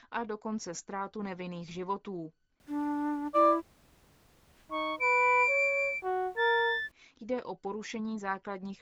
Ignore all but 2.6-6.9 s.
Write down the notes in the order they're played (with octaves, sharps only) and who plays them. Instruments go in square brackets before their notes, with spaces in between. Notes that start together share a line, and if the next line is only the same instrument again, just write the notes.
[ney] D4
[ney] E4 [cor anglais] D5
[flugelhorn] D#4 [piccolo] C#6
[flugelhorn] B4 [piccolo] D7
[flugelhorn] C#5
F#4
[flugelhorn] A#4 [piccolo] A6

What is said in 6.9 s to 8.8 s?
Jde o porušení základních